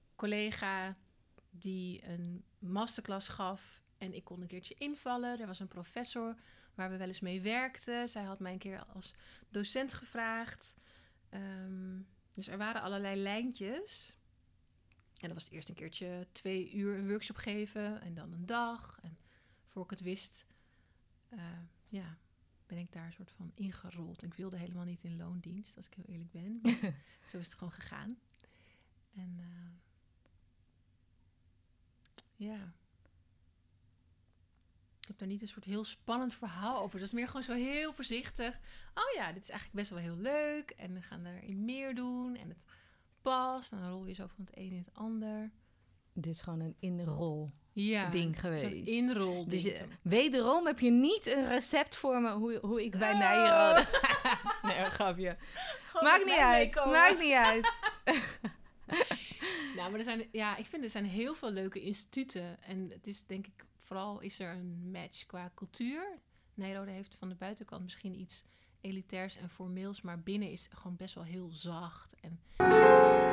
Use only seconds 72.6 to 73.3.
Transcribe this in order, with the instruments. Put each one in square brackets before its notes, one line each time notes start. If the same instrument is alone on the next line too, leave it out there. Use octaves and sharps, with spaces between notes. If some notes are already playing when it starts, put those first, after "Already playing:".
Already playing: [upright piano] E2 C#3 F#3 F#4
F#4 A4
G#4 C5